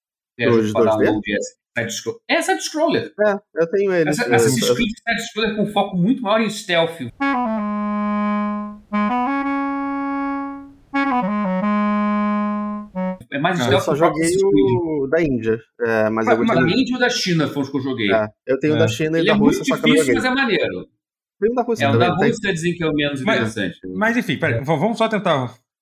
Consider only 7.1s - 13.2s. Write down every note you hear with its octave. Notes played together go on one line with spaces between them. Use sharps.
C#4
B3
A3
G#3
G#3
B3
C#4
C#4
C#4
C#4
B3
F#3
G#3
F#3
G#3
F#3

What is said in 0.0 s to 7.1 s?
É, Os jogo pra 2D? download, é side-scroll- É side-scroller. É, eu tenho ele. Assa- Eu- Assassin's eu- Creed side-scroller com foco muito maior em stealth.